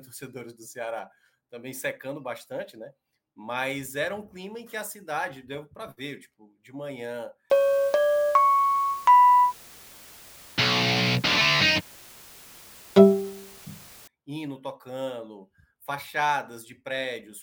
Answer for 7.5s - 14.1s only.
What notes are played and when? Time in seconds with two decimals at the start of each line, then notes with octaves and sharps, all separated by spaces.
7.51 C#5
7.94 D5
8.35 C#6
9.07 B5
10.59 B1
11.25 B1 D3
11.37 D3 A3
11.60 F#2 D#4
12.96 G3 E5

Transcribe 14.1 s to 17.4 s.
hino tocando, fachadas de prédios